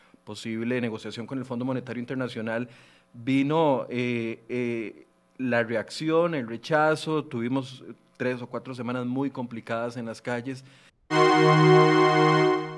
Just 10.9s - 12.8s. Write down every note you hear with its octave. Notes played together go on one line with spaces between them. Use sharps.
D#3 F#4 C6